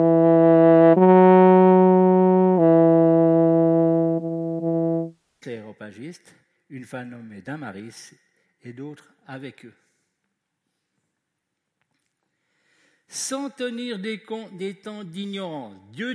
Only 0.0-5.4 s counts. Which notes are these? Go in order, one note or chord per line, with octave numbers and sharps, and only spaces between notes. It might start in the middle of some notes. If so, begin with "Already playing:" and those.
Already playing: E3
F#3
E3
E3
E3